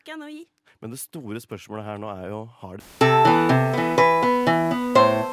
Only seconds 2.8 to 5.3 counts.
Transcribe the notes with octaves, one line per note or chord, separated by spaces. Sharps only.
C3 A4
E3 B3
C3
E3 B3
E3 B4
B3
E3
B3
A2 C5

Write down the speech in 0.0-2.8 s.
ikke jeg noe å gi. Men det store spørsmålet her nå er jo har